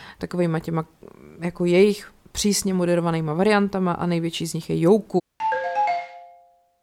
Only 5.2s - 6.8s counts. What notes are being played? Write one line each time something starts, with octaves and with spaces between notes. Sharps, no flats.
A5
C5
F5
G#5
F5